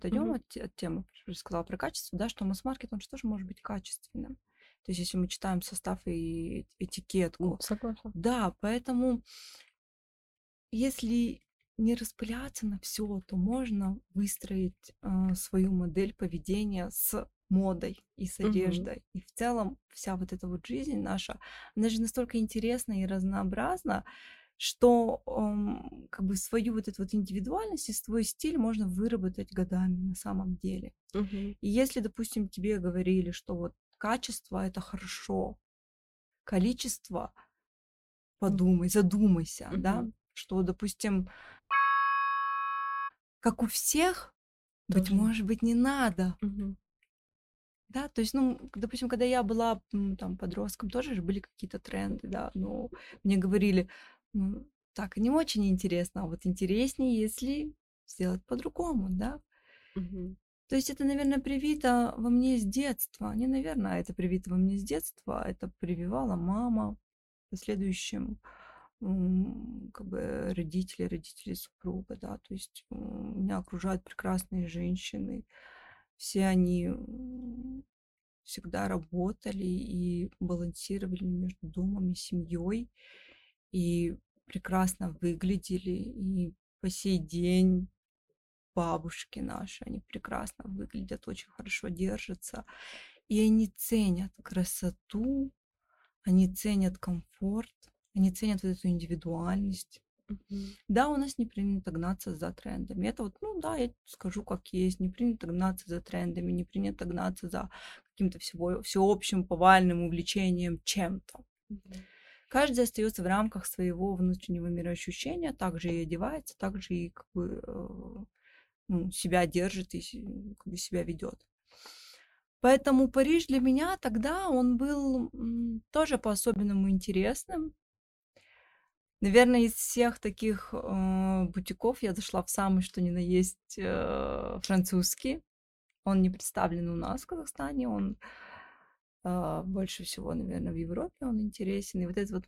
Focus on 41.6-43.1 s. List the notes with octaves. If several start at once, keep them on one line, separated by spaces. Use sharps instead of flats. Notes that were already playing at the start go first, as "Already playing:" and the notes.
C#6 E6 G#6 C#7